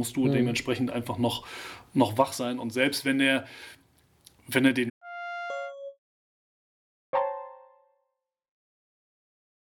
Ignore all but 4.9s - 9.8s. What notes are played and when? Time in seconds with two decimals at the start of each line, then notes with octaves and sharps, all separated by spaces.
5.04 F5
5.50 C#5
7.13 C5 C#5 G5 A5 A#5 C6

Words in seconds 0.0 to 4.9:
musst du mhm. dementsprechend einfach noch, noch wach sein. Und selbst wenn der, wenn er den